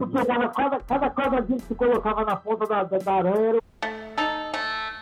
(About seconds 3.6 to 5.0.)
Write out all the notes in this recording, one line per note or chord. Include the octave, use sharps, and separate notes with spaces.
A3
D#4 A4
A3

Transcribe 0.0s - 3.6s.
Tu pegava cada, cada quadradinho que tu colocava na ponta da, da, da aranha era